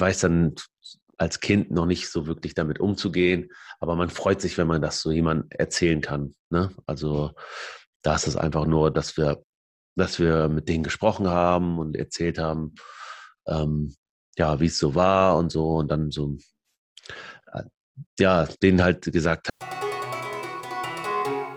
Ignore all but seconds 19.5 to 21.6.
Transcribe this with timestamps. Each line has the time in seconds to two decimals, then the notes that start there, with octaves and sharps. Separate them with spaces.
19.61 E3 F#4
19.71 F#4
19.81 B3 G#4
19.92 F#4
20.02 B2 F#4
20.12 E4
20.22 G#3 B3 E4
20.33 E4
20.43 E3 F#4
20.63 B3
20.71 F#4
20.84 E3 E4
20.97 F#4
21.04 G#3 B3
21.25 C#3